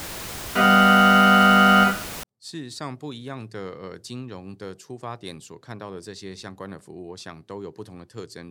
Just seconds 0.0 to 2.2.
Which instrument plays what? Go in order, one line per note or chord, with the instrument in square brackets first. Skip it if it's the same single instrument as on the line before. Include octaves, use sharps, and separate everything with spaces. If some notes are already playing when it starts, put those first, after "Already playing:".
[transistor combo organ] G3 B3 D#5 F5 F#5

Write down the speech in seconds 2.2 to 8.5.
事实上，不一样的呃金融的出发点所看到的这些相关的服务，我想都有不同的特征。